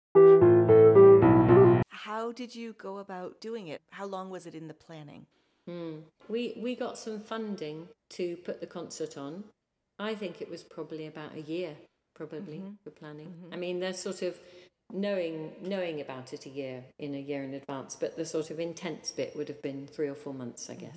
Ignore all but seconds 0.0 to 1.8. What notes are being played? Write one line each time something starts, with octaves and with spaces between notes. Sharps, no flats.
E3 G4
A2 F4
A2 A4
G3 G4
B1 E4
B1 F4
G4
F4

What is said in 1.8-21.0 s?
how did you go about doing it? How long was it in the planning? Mm. We we got some funding to put the concert on. I think it was probably about a year, probably mm-hmm. for planning. Mm-hmm. I mean, there's sort of knowing knowing about it a year in a year in advance, but the sort of intense bit would have been three or four months, I guess.